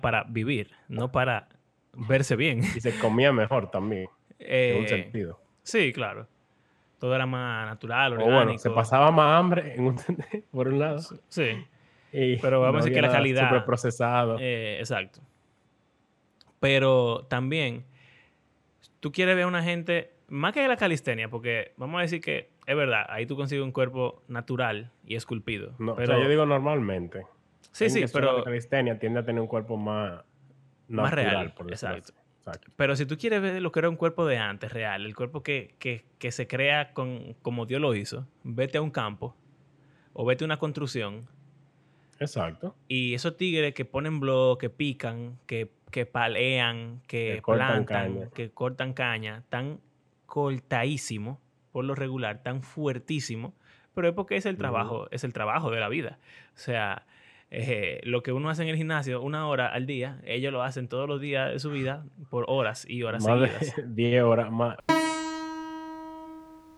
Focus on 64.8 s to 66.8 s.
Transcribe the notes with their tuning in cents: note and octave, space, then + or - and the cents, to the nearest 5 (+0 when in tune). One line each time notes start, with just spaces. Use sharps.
D#4 +40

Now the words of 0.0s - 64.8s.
para vivir, no para verse bien. Y se comía mejor también. en un eh, sentido. Sí, claro. Todo era más natural, orgánico. O bueno, se pasaba más hambre en un, por un lado. Sí. pero vamos a decir que la calidad. Super procesado. Eh, exacto. Pero también, tú quieres ver a una gente, más que la calistenia, porque vamos a decir que es verdad, ahí tú consigues un cuerpo natural y esculpido. No, pero, yo digo normalmente. Sí, sí, pero. La calistenia tiende a tener un cuerpo más más real. Por exacto. Pero si tú quieres ver lo que era un cuerpo de antes, real, el cuerpo que, se crea con, como Dios lo hizo, vete a un campo o vete a una construcción. Exacto. Y esos tigres que ponen blog, que pican, que, que palean, que, plantan, que cortan caña, tan cortadísimo, por lo regular, tan fuertísimo, pero es porque es el trabajo, es el trabajo de la vida. O sea, eh, lo que uno hace en el gimnasio una hora al día, ellos lo hacen todos los días de su vida por horas y horas más de 10 horas más.